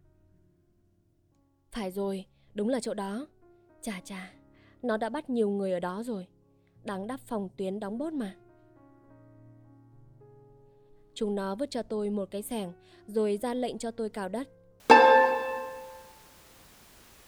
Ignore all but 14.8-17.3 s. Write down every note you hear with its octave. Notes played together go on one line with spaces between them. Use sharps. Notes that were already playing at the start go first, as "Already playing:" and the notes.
C5 A5